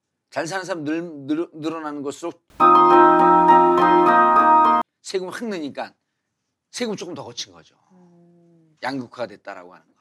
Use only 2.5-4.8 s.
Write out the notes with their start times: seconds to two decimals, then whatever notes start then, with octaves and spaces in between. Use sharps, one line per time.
2.60 F3 C4 D#4 D#6
2.75 C6
2.90 F3 C4 D#4
3.19 F3 C4 D#4
3.48 F3 C4 D#4 A#5
3.77 F3 C4 D#4 C6
4.06 A#3 D#4 D#6
4.36 A#3 D#4 D#6
4.64 A#3 C6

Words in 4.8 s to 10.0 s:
세금이 확 느니까 세금 조금 더 거친 거죠. 음. 양극화가 됐다라고 하는 거.